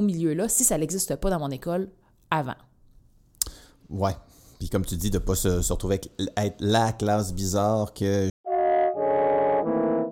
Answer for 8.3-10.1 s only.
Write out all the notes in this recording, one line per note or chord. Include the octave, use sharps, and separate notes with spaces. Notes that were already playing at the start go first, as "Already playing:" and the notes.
F#4 D#5 F5
F#2 D3 G#4 C#5 D#5 G#5
D#3 E3 A3 A#3 C4 E4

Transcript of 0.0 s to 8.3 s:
milieu-là si ça n'existe pas dans mon école avant. Ouais. Puis comme tu dis, de ne pas se, retrouver avec être la classe bizarre que